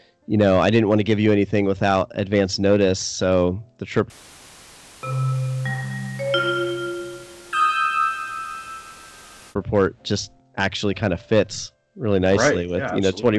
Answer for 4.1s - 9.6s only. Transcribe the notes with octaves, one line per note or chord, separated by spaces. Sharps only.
C3
G3
C#5
F4
D#6 E6 G6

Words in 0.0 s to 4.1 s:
you know, I didn't want to give you anything without advance notice, so the trip